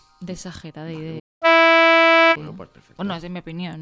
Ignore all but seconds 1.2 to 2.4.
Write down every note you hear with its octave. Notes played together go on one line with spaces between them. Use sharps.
E4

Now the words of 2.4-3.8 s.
bueno, pues perfecto. Bueno, es de mi opinión.